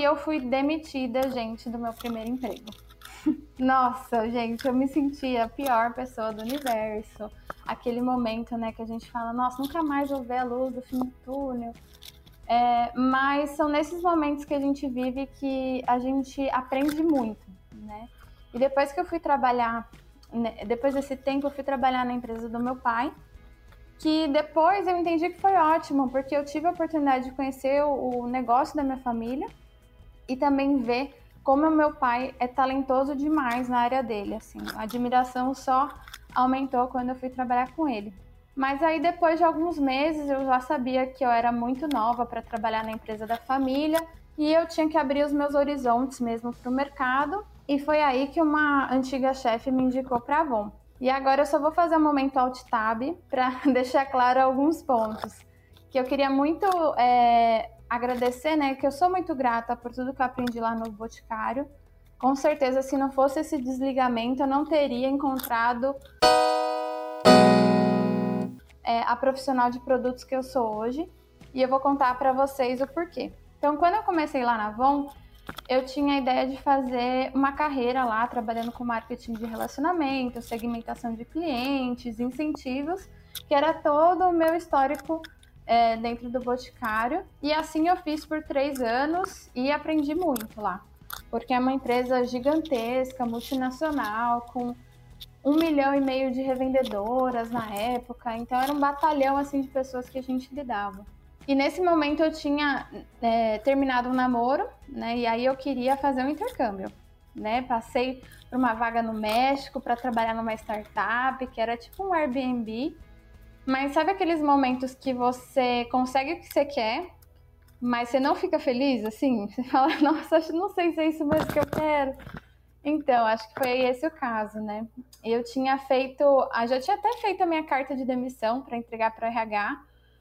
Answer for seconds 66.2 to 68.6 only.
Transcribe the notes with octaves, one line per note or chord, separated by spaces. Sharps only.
D#4 B4 F#5
B1 G#3 B4 D#5 F#5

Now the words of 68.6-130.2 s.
é, a profissional de produtos que eu sou hoje. E eu vou contar para vocês o porquê. Então, quando eu comecei lá na Avon, eu tinha a ideia de fazer uma carreira lá, trabalhando com marketing de relacionamento, segmentação de clientes, incentivos, que era todo o meu histórico é, dentro do Boticário. E assim eu fiz por três anos e aprendi muito lá, porque é uma empresa gigantesca, multinacional, com um milhão e meio de revendedoras na época, então era um batalhão assim de pessoas que a gente lidava. E nesse momento eu tinha é, terminado um namoro, né? E aí eu queria fazer um intercâmbio, né? Passei por uma vaga no México para trabalhar numa startup, que era tipo um Airbnb. Mas sabe aqueles momentos que você consegue o que você quer, mas você não fica feliz, assim? Você fala, nossa, não sei se é isso mesmo que eu quero. Então, acho que foi esse o caso, né? Eu tinha feito, ah, já tinha até feito a minha carta de demissão para entregar para o RH,